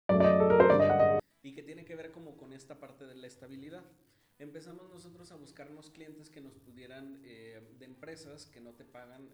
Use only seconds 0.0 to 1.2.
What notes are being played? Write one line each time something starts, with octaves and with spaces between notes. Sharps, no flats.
F#2 F#3 A3 D5
D5
D#5
A4
A#4
C5
G2 D3 G3 D5
D#5
F#5
D#5